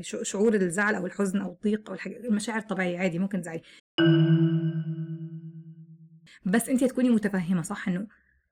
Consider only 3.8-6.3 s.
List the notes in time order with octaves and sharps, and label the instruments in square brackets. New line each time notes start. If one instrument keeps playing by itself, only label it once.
[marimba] D#3 E3 E4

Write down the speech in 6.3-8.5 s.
بس انت تكوني متفهمة صح؟ إنه